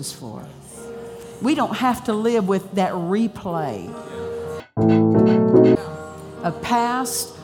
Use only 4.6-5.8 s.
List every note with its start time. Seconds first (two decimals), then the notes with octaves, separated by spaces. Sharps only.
4.77 A2 E3 A3 E4
5.15 B2 F#3 A3
5.53 B2 A3 C4 D#4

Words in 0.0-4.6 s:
is for. We don't have to live with that replay